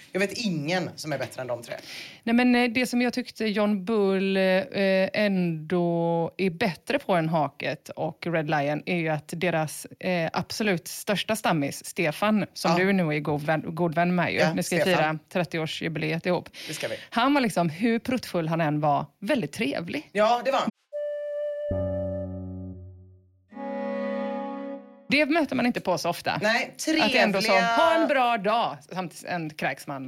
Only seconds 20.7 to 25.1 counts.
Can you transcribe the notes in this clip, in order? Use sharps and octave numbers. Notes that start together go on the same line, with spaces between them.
D5
F#2
G#3 B3 C#4